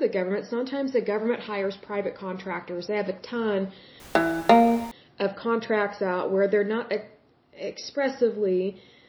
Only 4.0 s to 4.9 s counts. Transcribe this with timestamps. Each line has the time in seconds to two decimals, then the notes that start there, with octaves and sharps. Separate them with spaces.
4.15 E3
4.49 A#3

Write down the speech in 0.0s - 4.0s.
the government, sometimes the government hires private contractors. They have a ton